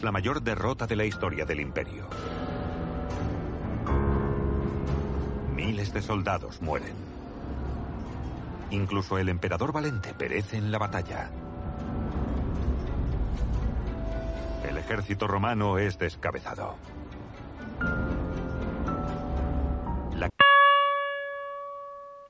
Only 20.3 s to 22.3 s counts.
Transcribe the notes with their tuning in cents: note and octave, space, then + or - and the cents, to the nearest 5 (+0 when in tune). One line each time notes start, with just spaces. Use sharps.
C#5 +35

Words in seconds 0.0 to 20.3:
la mayor derrota de la historia del imperio. Miles de soldados mueren. Incluso el emperador Valente perece en la batalla. El ejército romano es descabezado. La